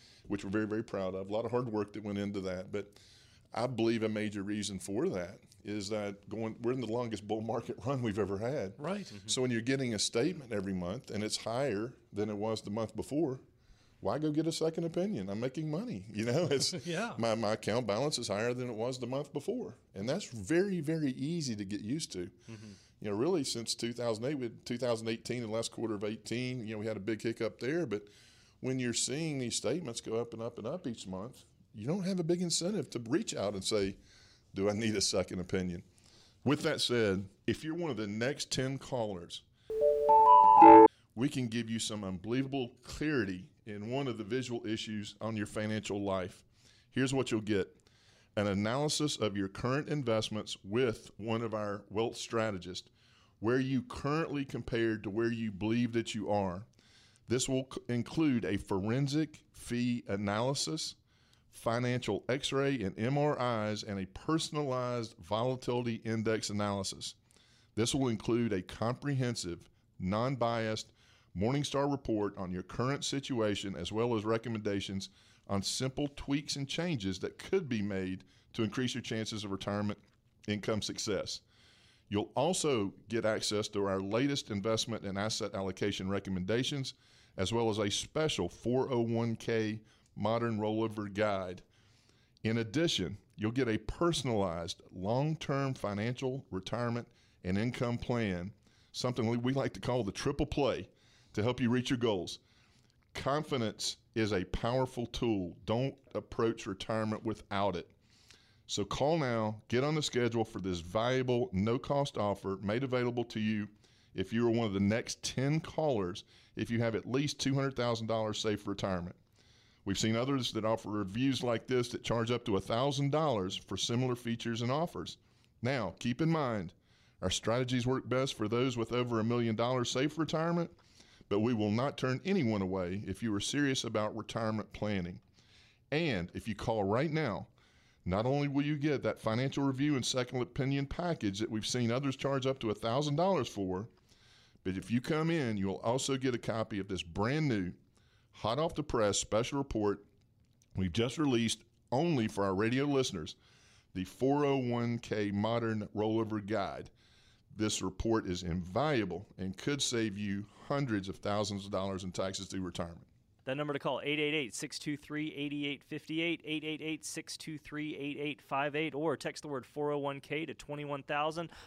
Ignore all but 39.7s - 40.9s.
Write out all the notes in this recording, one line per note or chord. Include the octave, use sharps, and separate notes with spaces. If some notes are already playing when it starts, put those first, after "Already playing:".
Already playing: A4
D5
A5
B5
A5
G#5
E4 A4 D5 A5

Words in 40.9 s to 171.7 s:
we can give you some unbelievable clarity in one of the visual issues on your financial life. Here's what you'll get an analysis of your current investments with one of our wealth strategists, where you currently compared to where you believe that you are. This will include a forensic fee analysis financial x ray and MRIs, and a personalized volatility index analysis. This will include a comprehensive, non biased Morningstar report on your current situation as well as recommendations on simple tweaks and changes that could be made to increase your chances of retirement income success. You'll also get access to our latest investment and asset allocation recommendations, as well as a special 401k modern rollover guide. In addition, you'll get a personalized long term financial retirement and income plan, something we like to call the triple play, to help you reach your goals. Confidence is a powerful tool. Don't approach retirement without it. So call now, get on the schedule for this valuable no cost offer made available to you if you are one of the next 10 callers if you have at least $200,000 saved for retirement. We've seen others that offer reviews like this that charge up to $1,000 for similar features and offers. Now, keep in mind, our strategies work best for those with over a million dollars for retirement, but we will not turn anyone away if you are serious about retirement planning. And if you call right now, not only will you get that financial review and second opinion package that we've seen others charge up to $1,000 for, but if you come in, you'll also get a copy of this brand new hot off the press special report we've just released only for our radio listeners the 401k modern rollover guide. This report is invaluable and could save you hundreds of thousands of dollars in taxes through retirement. That number to call 888-623-8858, 888-623-8858 or text the word 401k to 21000,